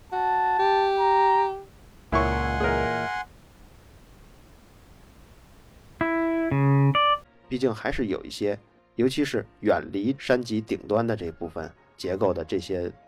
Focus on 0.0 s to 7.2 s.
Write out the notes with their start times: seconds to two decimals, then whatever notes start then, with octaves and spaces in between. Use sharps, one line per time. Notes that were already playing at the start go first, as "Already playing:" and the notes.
0.12 F#4 A5
0.59 G4
0.99 A#5
2.12 C#2 A#2 E4 C#5 F#5 G#5 C6 C#6
2.60 A#2 E3 G#4 A#4
6.01 E4
6.51 C#3
6.95 D5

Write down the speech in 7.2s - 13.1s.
毕竟还是有一些，尤其是远离山脊顶端的这部分结构的这些